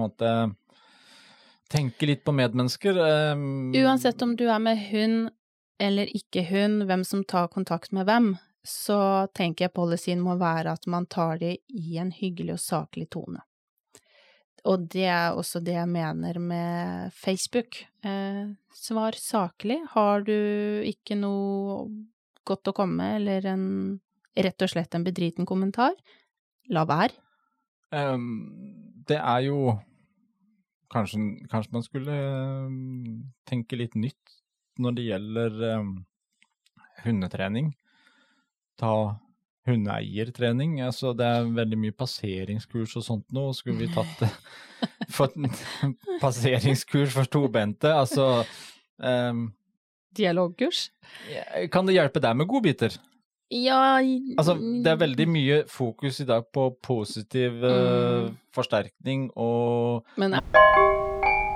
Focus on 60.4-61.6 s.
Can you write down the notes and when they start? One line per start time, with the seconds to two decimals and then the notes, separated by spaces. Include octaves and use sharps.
60.54 D#5 E5 G5 C6
60.74 G4 G5
61.23 G5 G#5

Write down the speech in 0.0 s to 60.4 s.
måte tenke litt på medmennesker. Um, Uansett om du er med hund eller ikke hun, hvem som tar kontakt med hvem, så tenker jeg policyen må være at man tar det i en hyggelig og saklig tone. og det er også det jeg mener med Facebook. Eh, svar saklig. Har du ikke noe godt å komme med, eller en, rett og slett en bedriten kommentar, la være. Um, det er jo kanskje, kanskje man skulle tenke litt nytt når det gjelder um, hundetrening. Ta hundeeiertrening. Altså, det er veldig mye passeringskurs og sånt nå. Skulle vi tatt for, passeringskurs for tobente? Altså um, Dialogkurs? Kan det hjelpe deg med godbiter? Ja Altså, det er veldig mye fokus i dag på positiv uh, forsterkning, og Men man